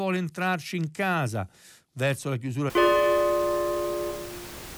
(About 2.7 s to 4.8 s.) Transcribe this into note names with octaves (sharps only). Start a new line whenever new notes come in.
F4 G#4 D5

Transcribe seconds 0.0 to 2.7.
vuole entrarci in casa verso la chiusura